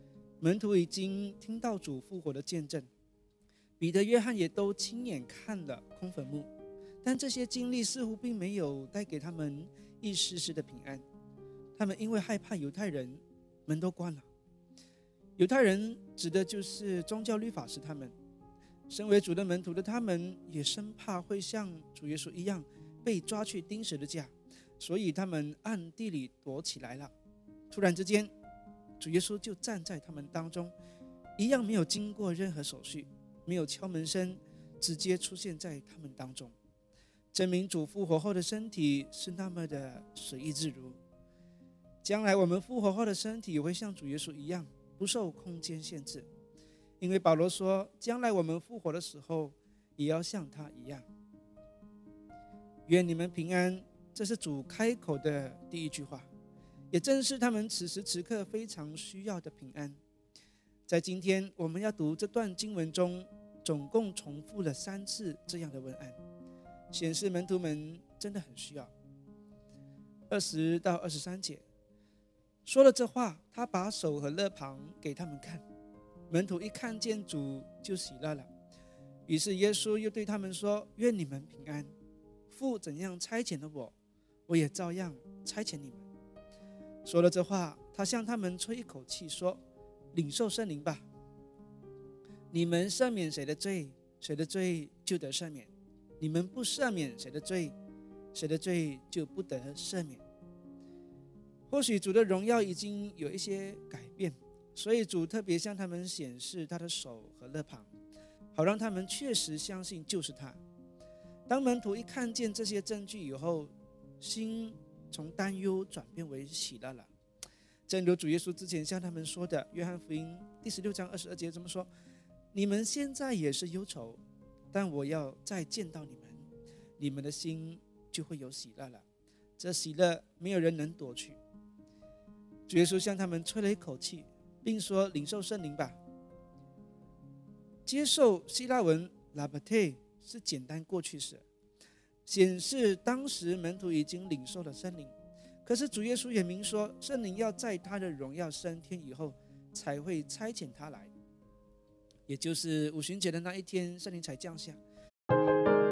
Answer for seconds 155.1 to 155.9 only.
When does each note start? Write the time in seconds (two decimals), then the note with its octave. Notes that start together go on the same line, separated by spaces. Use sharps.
155.29 D#3 G#4 C5
155.47 G#4 C5
155.66 G#3 A#4 D5